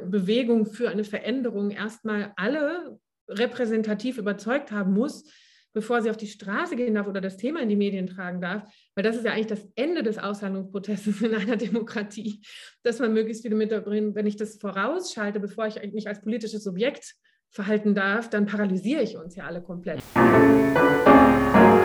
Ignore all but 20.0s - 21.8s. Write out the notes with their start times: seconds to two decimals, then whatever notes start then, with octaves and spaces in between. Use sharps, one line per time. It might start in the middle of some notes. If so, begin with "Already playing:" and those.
20.16 C2 A#2
20.31 C#3 A3
20.76 D3 B4
21.06 C#2 A2 C4 G#4 D5
21.54 G#2 F#3 G#3 A#3 G#4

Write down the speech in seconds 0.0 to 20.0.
Bewegung für eine Veränderung erstmal alle repräsentativ überzeugt haben muss, bevor sie auf die Straße gehen darf oder das Thema in die Medien tragen darf, weil das ist ja eigentlich das Ende des Aushandlungsprozesses in einer Demokratie, dass man möglichst viele mitbringt. Wenn ich das vorausschalte, bevor ich mich als politisches Subjekt verhalten darf, dann paralysiere ich uns ja alle komplett.